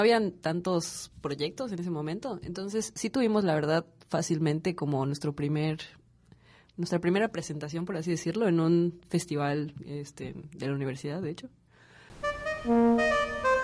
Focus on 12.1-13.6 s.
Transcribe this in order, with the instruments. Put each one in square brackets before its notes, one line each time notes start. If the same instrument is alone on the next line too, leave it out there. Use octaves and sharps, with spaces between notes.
[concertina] D5
D#5
[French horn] A#3
[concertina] D#5
D5
C5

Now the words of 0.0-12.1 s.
habían tantos proyectos en ese momento, entonces sí tuvimos, la verdad, fácilmente como nuestro primer, nuestra primera presentación, por así decirlo, en un festival este, de la universidad, de hecho.